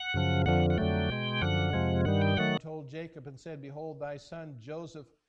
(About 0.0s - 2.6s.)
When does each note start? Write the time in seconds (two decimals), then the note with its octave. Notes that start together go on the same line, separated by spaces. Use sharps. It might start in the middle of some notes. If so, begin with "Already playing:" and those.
Already playing: F#5
0.14 F#2 C#3 F3
0.46 F2 D3 F3 F#5
0.70 F#5
0.78 F2 D3 F#3 A3 G5
1.09 B2 G#3
1.41 F#2 D3 F3 F#5
1.73 F2 C3 F3 G#3
2.05 G2 D#3 G3 F#5
2.21 G5
2.37 D#3 F#3 A3 F#5